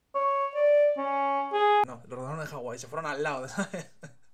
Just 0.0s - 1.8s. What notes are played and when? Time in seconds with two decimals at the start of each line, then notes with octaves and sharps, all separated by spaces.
0.15 C#5
0.55 D5
0.98 C#4
1.53 G#4